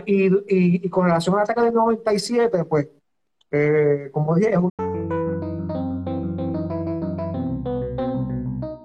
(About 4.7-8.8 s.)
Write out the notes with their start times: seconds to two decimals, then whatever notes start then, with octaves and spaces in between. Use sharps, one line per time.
4.79 F#2 A4
4.94 E3
5.10 E3 B4
5.27 F#2
5.42 E3 D#4
5.59 F#2
5.69 D#4
5.75 F#2 C4
5.90 F#2
6.07 E3 C4
6.23 F#2
6.38 E3 C4
6.54 F#2 D#4
6.70 E3 E4
6.87 E3 E4
7.02 F#2 D#4
7.18 E3 E4
7.34 B2 C4
7.50 C2
7.66 C2 B3
7.82 B2
7.98 B2 C4
8.14 C2
8.30 B2
8.46 C2
8.62 D#4